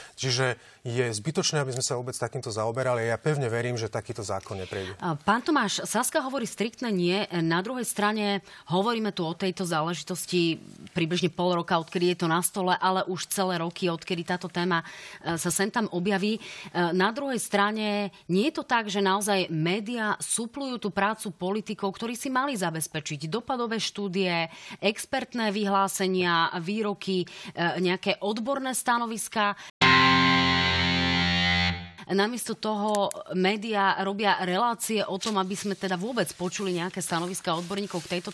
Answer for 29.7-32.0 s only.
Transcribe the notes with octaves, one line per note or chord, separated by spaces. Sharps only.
F2 C3